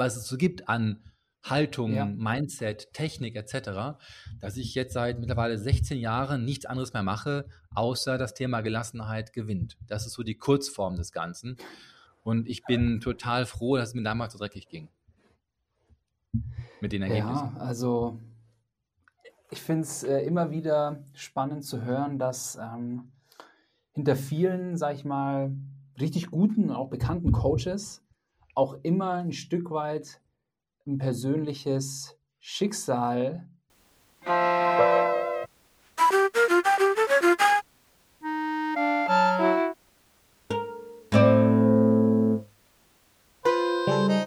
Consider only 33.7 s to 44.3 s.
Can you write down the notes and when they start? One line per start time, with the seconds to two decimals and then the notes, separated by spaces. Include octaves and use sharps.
34.26 F3 C5 E5
34.79 B4 D5 E6
35.99 B5
36.12 G4
36.35 A#4
36.49 F4
36.65 G5
36.79 G4
36.96 A4
37.09 C#5
37.22 F4
37.39 G#5
38.24 D#4
38.76 D4 F5
39.09 F#3 A5 F6
39.39 E4 F#4
40.51 A#4
41.12 A2 C4 D5
43.45 F4 B4 C5
43.87 C#3 G3 G#4 A4
44.09 D#4 C5